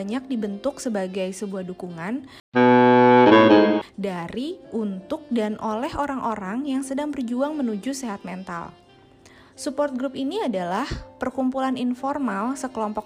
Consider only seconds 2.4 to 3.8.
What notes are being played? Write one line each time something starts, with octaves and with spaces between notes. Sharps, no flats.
B2
G#2
A2
G#2